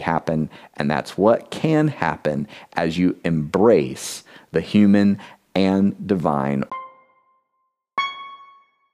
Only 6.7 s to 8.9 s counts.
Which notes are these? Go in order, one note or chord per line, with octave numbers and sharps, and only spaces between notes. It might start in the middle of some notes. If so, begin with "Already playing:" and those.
C6
C#6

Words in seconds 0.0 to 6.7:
happen, and that's what can happen as you embrace the human and divine